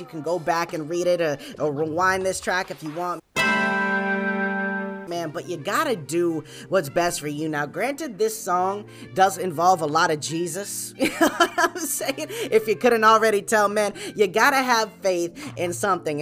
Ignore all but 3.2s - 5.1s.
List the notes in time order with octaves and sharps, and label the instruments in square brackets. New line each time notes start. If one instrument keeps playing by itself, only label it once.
[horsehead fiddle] G3 A3 [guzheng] C5 E5 B5 [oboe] G5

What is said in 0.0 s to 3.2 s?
You can go back and read it or, or rewind this track if you want,